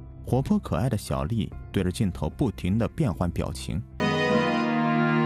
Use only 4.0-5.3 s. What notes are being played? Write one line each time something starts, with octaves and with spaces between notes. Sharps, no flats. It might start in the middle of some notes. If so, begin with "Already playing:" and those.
Already playing: F#2 D#3 G#3 B3 B4 D#5
D#3 A#3 F4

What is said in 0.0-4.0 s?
活泼可爱的小丽对着镜头不停的变换表情，